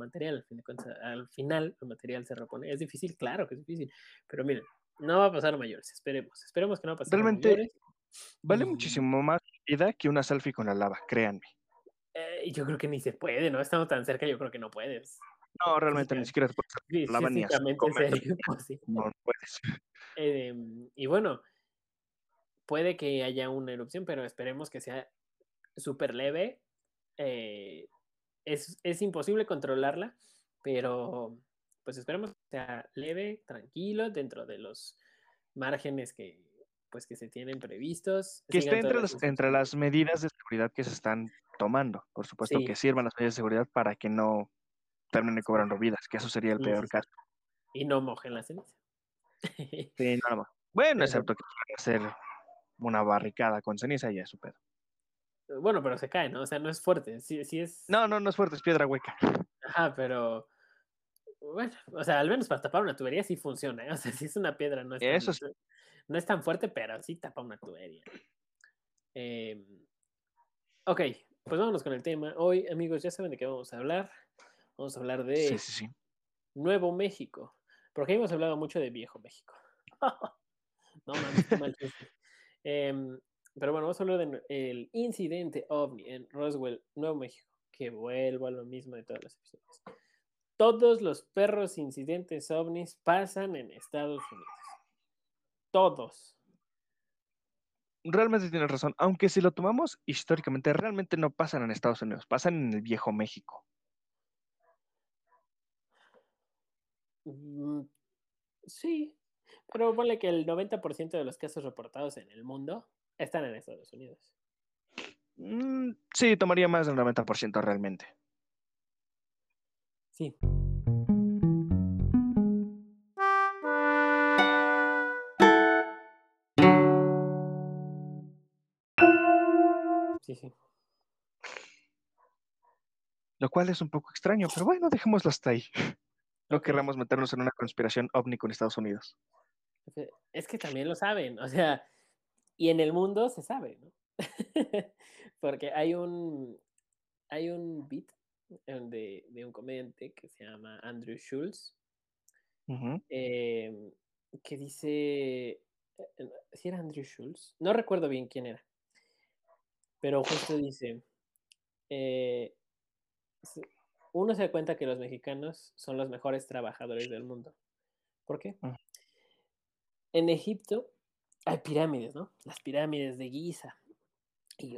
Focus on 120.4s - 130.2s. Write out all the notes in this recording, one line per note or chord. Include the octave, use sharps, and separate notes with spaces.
F#1
A#2
G#3
E3
F#2
F1
B3
G#3
G4
D4 B4
F#5
E4 A4 F#5
D3 F#3
E4 F4 F#6 E7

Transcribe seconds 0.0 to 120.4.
material. Al, fin de cuentas, al final, lo material se repone. Es difícil, claro que es difícil, pero miren, no va a pasar a mayores. Esperemos, esperemos que no pase Realmente- a mayores. Vale muchísimo más vida que una selfie con la lava, créanme. Eh, yo creo que ni se puede, ¿no? Estando tan cerca, yo creo que no puedes. No, realmente ni siquiera puedes comer. sería imposible. No, no puedes. Eh, y bueno, puede que haya una erupción, pero esperemos que sea súper leve. Eh, es, es imposible controlarla, pero pues esperemos que sea leve, tranquilo, dentro de los márgenes que pues que se tienen previstos. Que esté entre las, entre las medidas de seguridad que se están tomando. Por supuesto Sí. que sirvan las medidas de seguridad para que no termine cobrando vidas, que eso sería el Sí, peor sí, sí. caso. Y no mojen la ceniza. Sí, nada más. Bueno, excepto que hacer una barricada con ceniza y ya es su pedo. Bueno, pero se cae, ¿no? O sea, no es fuerte. Sí, sí es. No, no, no es fuerte, es piedra hueca. Ajá, pero. Bueno, o sea, al menos para tapar una tubería sí funciona. ¿eh? O sea, si es una piedra, no es, Eso tan, no es tan fuerte, pero sí tapa una tubería. Eh, ok, pues vámonos con el tema. Hoy, amigos, ya saben de qué vamos a hablar. Vamos a hablar de Sí, sí, sí. Nuevo México. Porque hemos hablado mucho de Viejo México. no mames, mal. Em, pero bueno, vamos a hablar del incidente ovni en Roswell, Nuevo México. Que vuelvo a lo mismo de todos los episodios. Todos los perros incidentes ovnis pasan en Estados Unidos. Todos. Realmente tienes razón. Aunque si lo tomamos históricamente, realmente no pasan en Estados Unidos, pasan en el viejo México. Mm, sí, pero ponle que el 90% de los casos reportados en el mundo están en Estados Unidos. Mm, sí, tomaría más del 90% realmente. Sí,